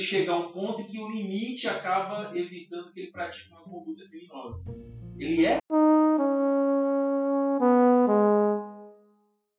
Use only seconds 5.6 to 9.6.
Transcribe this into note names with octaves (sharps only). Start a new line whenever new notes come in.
D#4
C#4
B3
G#3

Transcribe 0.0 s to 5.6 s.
chega a um ponto em que o limite acaba evitando que ele pratique uma conduta criminosa. Ele é